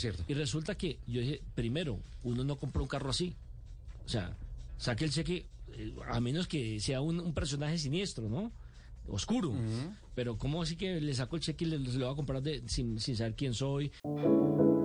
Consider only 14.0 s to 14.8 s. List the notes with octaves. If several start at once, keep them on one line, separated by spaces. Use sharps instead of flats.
D3
G#3 C#4 E4 B4
D3
G#3 C#4 E4 B4